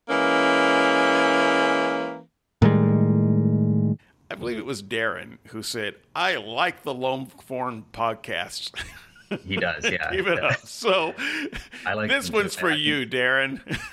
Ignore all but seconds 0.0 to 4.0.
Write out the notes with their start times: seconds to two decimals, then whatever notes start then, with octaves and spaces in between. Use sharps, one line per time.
0.09 E3 G#3 A#3 C#4
2.62 A2 D#3 G3 G#3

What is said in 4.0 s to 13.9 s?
I believe it was Darren who said, "I like the Longhorn podcast." He does, yeah. Keep it up. So, I like this one's for you, Darren.